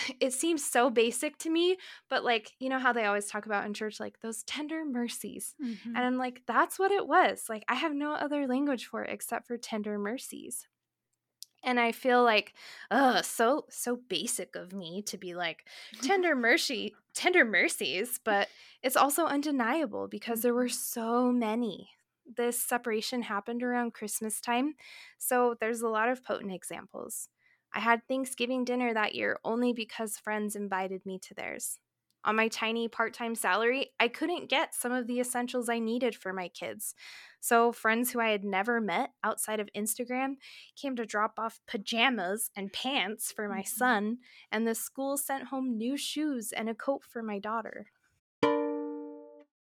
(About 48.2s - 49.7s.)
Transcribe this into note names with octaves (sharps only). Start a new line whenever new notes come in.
D4 A#4 D5 B5 C6